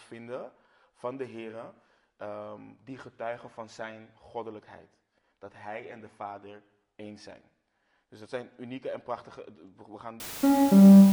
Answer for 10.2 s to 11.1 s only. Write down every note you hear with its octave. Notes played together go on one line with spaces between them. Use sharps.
C#4
G3